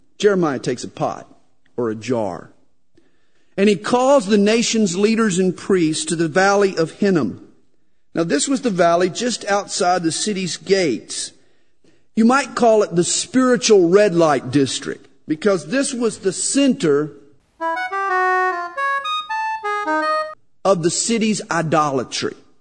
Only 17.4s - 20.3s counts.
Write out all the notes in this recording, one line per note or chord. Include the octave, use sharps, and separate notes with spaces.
E4
F#5
G4
F#4
F4
C#5
D#6
A5
G#4
D#4
D#5